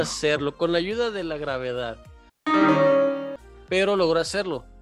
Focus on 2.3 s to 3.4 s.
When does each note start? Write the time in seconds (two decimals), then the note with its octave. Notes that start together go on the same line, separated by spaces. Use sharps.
2.46 D#4
2.54 G3
2.61 D#3
2.68 C#4